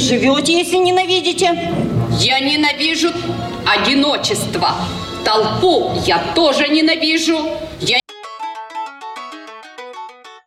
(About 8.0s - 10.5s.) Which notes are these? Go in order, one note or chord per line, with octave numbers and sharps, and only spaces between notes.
G#4
A3 C#5 E5
E4 A4
A3
E4 A4
C#4
F#4 A4
B3 C#5 E5
D#4 G#4
A3
D#4 F#4
B3 B4
F#4 A4
B3
F#4 A4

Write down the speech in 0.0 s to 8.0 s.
живете, если ненавидите? Я ненавижу одиночество. Толпу я тоже ненавижу. Я